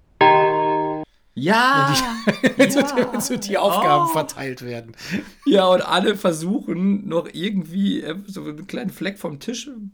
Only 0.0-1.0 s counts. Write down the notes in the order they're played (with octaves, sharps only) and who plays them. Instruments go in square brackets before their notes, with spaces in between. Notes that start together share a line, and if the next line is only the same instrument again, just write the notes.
[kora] D#3 [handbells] G4 D#5 A#5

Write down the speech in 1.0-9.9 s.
Ja! Wenn die, ja. so die Aufgaben oh. verteilt werden. Ja, und alle versuchen noch irgendwie äh, so einen kleinen Fleck vom Tisch,